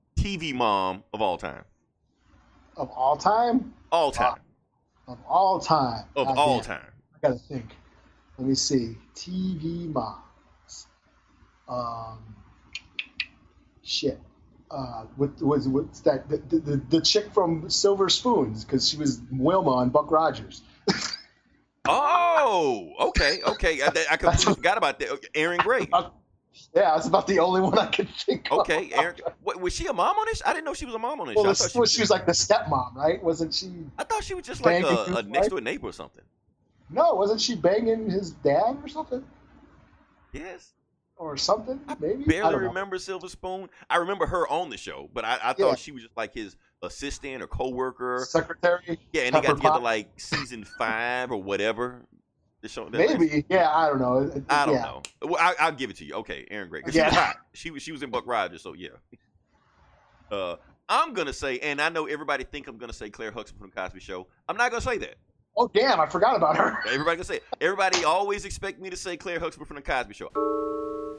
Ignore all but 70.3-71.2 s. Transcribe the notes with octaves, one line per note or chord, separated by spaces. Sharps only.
D#4 G#4 A4 D5 C#6 E6